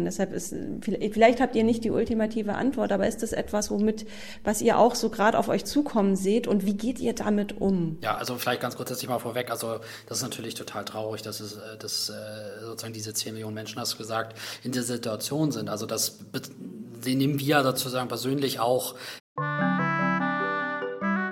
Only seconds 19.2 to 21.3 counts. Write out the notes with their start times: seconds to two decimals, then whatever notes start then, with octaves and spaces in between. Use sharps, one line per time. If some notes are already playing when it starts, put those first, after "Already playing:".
19.38 D3 D4
19.58 F#3 C4
19.79 D3 E4
19.99 F#3 C4
20.20 C4 D4
20.40 G4 B4
20.61 C4
20.81 G4 B4
21.01 G3 E4
21.16 F#4